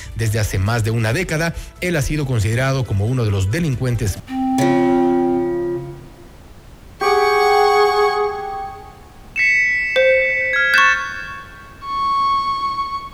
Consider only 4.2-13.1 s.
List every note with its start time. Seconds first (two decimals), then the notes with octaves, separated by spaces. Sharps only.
4.28 C4
4.58 C#3 F3
7.01 G4 G#4 F#5 C#6
9.36 B6 C#7 E7
9.96 C5
10.53 F6 G#6
10.74 C#6 F#6 G6 A6 E7
11.86 C#6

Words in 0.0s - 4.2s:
Desde hace más de una década, él ha sido considerado como uno de los delincuentes